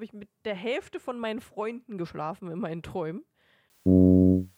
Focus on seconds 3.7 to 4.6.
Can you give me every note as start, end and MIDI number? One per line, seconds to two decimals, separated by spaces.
3.86 4.36 42